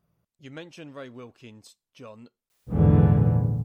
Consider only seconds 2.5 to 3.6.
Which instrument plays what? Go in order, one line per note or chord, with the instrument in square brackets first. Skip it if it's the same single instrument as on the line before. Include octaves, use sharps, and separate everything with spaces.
[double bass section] A#1 E2 G#2 D3 E3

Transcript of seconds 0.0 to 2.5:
You mentioned Ray Wilkins, John,